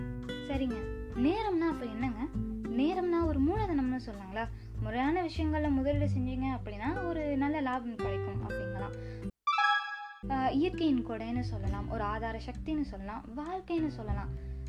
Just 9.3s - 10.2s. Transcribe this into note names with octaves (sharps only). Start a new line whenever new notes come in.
D6
E6
G#5
G#6